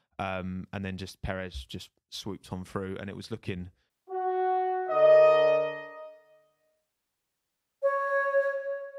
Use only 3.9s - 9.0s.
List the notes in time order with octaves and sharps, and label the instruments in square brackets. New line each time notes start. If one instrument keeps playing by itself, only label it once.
[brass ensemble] F#4
D3 A#4 D5 D#5
[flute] C#5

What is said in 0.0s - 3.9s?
um, and then just Perez just swooped on through, and it was looking